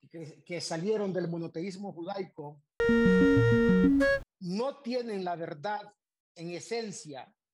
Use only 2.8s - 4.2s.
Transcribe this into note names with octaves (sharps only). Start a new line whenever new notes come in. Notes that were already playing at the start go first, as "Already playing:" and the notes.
Already playing: A#4
A#3
F#3
C#4
A#2
A#3
F#3
C#4
C#5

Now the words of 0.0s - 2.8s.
que, que salieron del monoteísmo judaico